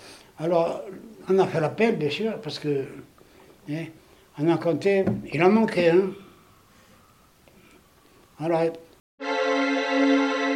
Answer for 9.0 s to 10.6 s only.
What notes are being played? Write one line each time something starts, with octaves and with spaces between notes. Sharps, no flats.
C#4 A4 C5 F5 B6